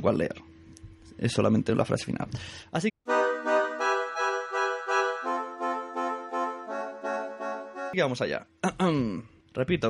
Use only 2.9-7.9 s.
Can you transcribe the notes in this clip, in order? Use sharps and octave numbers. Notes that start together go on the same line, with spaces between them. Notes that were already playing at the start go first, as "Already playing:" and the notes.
B3 D#4 G4 B4 D#5
B3 D#4 G4 B4 D#5
G4 B4 E5 G#5
G4 B4 E5 G#5
G4 B4 E5 G#5
G4 B4 E5 G#5
C4 F4 A4
C4 F4 A4
C4 F4 A4
C4 F4 A4
A3 C#4 F#4
A3 C#4 F#4
A3 C#4 F#4
C#4 F#4